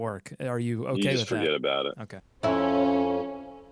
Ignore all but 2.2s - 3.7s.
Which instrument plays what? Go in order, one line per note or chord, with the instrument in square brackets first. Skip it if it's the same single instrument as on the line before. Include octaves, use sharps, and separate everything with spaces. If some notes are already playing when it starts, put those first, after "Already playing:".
[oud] F2 E4 [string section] C#4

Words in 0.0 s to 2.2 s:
work? Are you okay you just with forget that? about it. Okay.